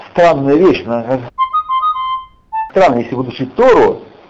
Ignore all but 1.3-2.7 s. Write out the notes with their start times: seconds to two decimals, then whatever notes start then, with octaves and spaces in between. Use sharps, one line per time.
1.38 C6
1.53 D#6
1.69 C6
1.81 D#6
1.94 C6
2.53 A5